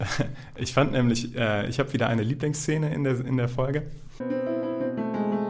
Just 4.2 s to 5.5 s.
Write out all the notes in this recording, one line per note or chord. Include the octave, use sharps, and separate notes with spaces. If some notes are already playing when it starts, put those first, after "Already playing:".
Already playing: B2 B3 C4
C4
E4
E4
B2 C4
A3
G#3
A3